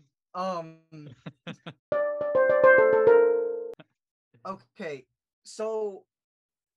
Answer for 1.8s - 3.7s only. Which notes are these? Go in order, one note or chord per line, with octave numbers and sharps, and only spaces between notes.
D5
D5
C5
D5
C5
A4
A4
A#4